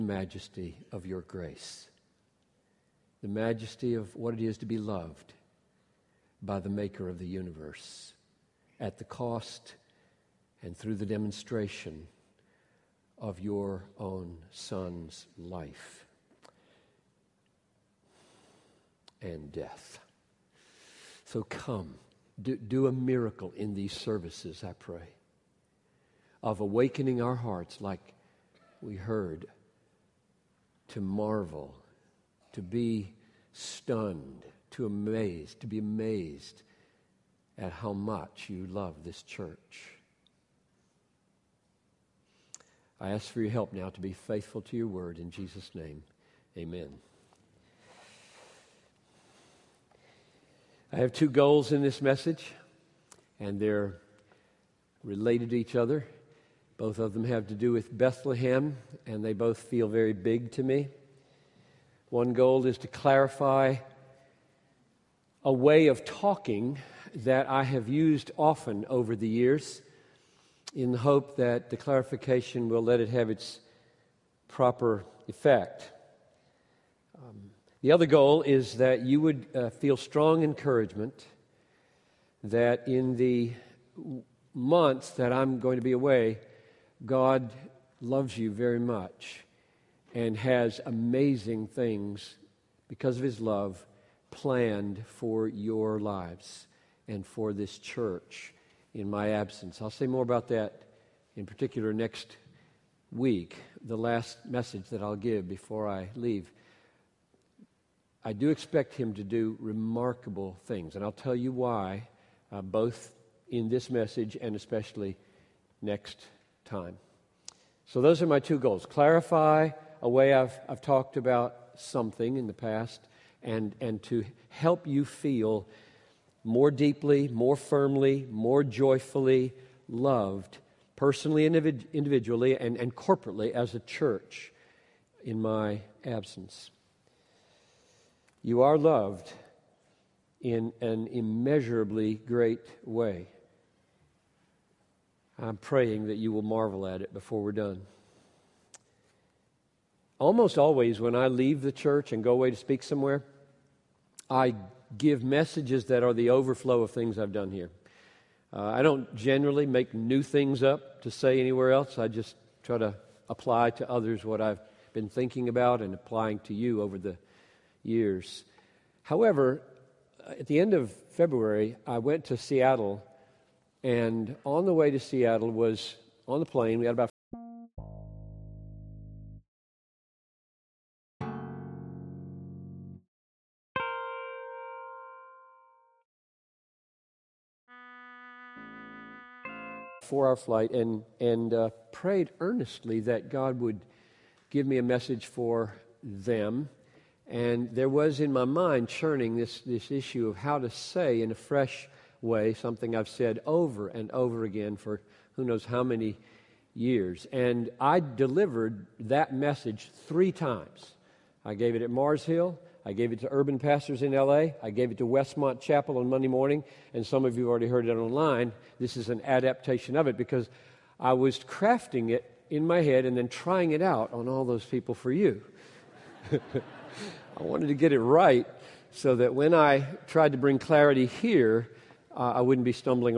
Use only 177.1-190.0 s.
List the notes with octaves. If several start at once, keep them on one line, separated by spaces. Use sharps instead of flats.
A#3
G#1
F#2 A#2 C#3 A3
A#4 C5
B3
A1
A1 C5 F5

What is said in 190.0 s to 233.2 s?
a four-hour flight, and and uh, prayed earnestly that God would give me a message for them and there was in my mind churning this, this issue of how to say in a fresh way something I've said over and over again for who knows how many years. And I delivered that message three times. I gave it at Mars Hill. I gave it to urban pastors in LA. I gave it to Westmont Chapel on Monday morning. And some of you already heard it online. This is an adaptation of it because I was crafting it in my head and then trying it out on all those people for you. I wanted to get it right so that when I tried to bring clarity here, uh, I wouldn't be stumbling